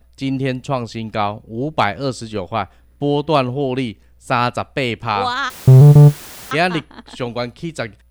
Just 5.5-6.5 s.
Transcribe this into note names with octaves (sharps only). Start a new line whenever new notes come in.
C3
D3
D3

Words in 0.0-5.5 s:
今天创新高五百二十九块，波段获利三十倍趴。